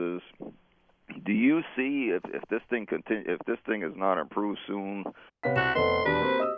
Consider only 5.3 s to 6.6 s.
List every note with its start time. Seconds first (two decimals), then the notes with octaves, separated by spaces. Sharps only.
5.43 C3 B3 C#5 F5 B6
5.56 C2 F#4 F#6 E7
5.75 F1 B3 A4 C5 D#5 C6
6.05 E1 D4 F#4 G4 B4
6.19 A#3 C4 C5
6.39 D#5 D#6 E6